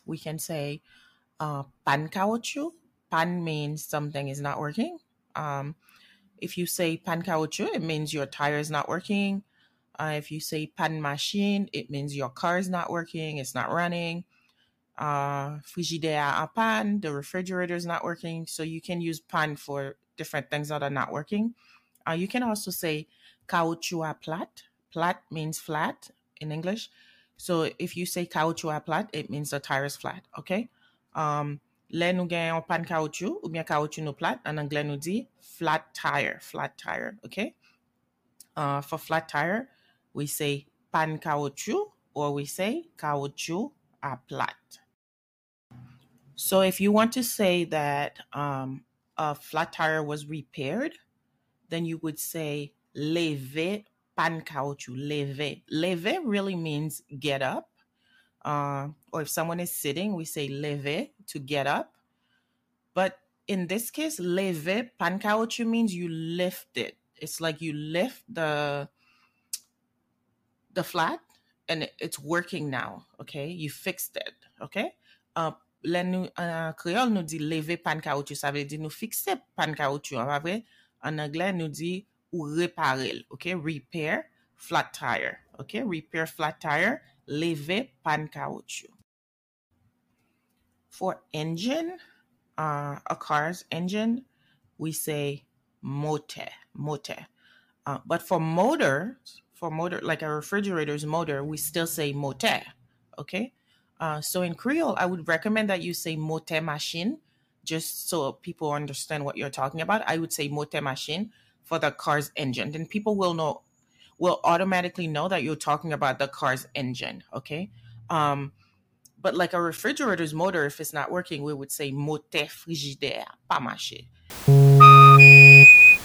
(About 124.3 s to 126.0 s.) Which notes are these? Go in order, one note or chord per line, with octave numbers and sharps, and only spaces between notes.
C#3
D#6
D#7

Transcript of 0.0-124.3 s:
We can say uh, pan caoutchouc. Pan means something is not working. Um, if you say pan caoutchouc, it means your tire is not working. Uh, if you say pan machine, it means your car is not working, it's not running. Uh, en pan, the refrigerator is not working. So you can use pan for different things that are not working. Uh, you can also say caoutchouc à plat. Plat means flat in English. So if you say caoutchouc à plat, it means the tire is flat. Okay. Um, Le nou gen yon pan caoutchouc ou bien caoutchouc nou plat, en anglais nou di flat tire, flat tire, okay? Uh, for flat tire, we say pan caoutchouc or we say caoutchouc à plat. So if you want to say that um, a flat tire was repaired, then you would say lever pan caoutchouc, leve. Leve really means get up. Uh, or if someone is sitting, we say leve to get up. But in this case, leve pan caoutchouc means you lift it. It's like you lift the the flat and it's working now. Okay, you fixed it. Okay. Uh, le nou, en créole nous dit lever pan caoutchouc, ça veut dire nous fixer pan caoutchouc. En vrai, en anglais nous dit ou réparer. Okay, repair flat tire. Okay, repair flat tire, lever pan caoutchouc. For engine, uh, a car's engine, we say motor, motor. Uh, but for motor, for motor, like a refrigerator's motor, we still say moteur. Okay. Uh, so in Creole, I would recommend that you say moteur machine, just so people understand what you're talking about. I would say moteur machine for the car's engine. Then people will know, will automatically know that you're talking about the car's engine. Okay. Um, but like a refrigerator's motor, if it's not working, we would say moteur frigidaire, pas marché.